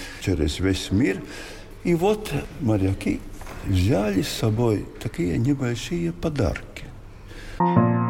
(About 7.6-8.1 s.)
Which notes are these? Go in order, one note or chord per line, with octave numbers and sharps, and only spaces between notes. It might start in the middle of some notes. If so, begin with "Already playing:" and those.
Already playing: F3 A#5
A#2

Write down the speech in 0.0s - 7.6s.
через весь мир. И вот моряки взяли с собой такие небольшие подарки.